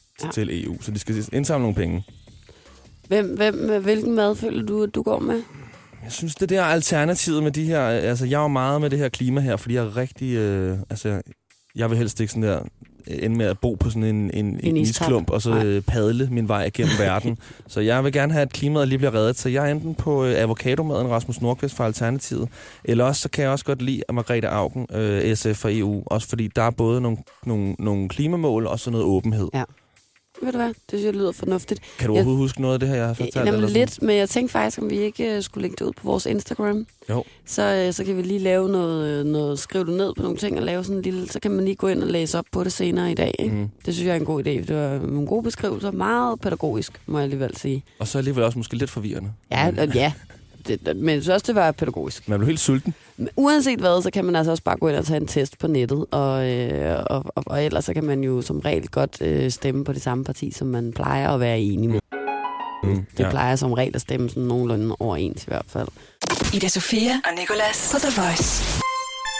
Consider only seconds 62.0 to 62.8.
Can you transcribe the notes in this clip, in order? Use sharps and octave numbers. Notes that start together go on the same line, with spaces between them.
C#4 G#4 B4 F#5
G#5
B5
A#5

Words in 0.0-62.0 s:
Ja. til EU. Så de skal indsamle nogle penge. Hvem, hvem, hvilken mad føler du, at du går med? Jeg synes, det der alternativet med de her... Altså, jeg er jo meget med det her klima her, fordi jeg er rigtig... Øh, altså, jeg vil helst ikke sådan der ende med at bo på sådan en, en, en, en isklump, og så Nej. øh, padle min vej igennem verden. Så jeg vil gerne have, at klimaet lige bliver reddet. Så jeg er enten på øh, avocadomaden Rasmus Nordqvist fra Alternativet, eller også så kan jeg også godt lide Margrethe Augen, øh, SF og EU, også fordi der er både nogle, nogle, nogle klimamål og så noget åbenhed. Ja. Ved du hvad? Det synes jeg lyder fornuftigt. Kan du Jeg- overhovedet huske noget af det her, jeg har fortalt? Ja, eller Jamen sådan? lidt, men jeg tænkte faktisk, om vi ikke øh, skulle lægge det ud på vores Instagram. Jo. Så, øh, så kan vi lige lave noget, øh, noget, skrive det ned på nogle ting og lave sådan en lille, så kan man lige gå ind og læse op på det senere i dag. Ikke? Mhm. Det synes jeg er en god idé. Det var nogle gode beskrivelser, meget pædagogisk, må jeg alligevel sige. Og så alligevel også måske lidt forvirrende. Ja, og ja. Det, det- men jeg synes også, det var pædagogisk. Man blev helt sulten. Men uanset hvad, så kan man altså også bare gå ind og tage en test på nettet, og, øh, og, og, og ellers så kan man jo som regel godt øh, stemme på det samme parti, som man plejer at være enig med.